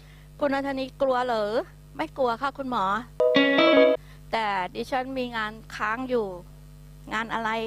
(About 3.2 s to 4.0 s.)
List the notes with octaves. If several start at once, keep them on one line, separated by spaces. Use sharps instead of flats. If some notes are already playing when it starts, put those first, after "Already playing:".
Already playing: B4 D#5
C#4
E4 D#5
C#5
C#4 B4 D#5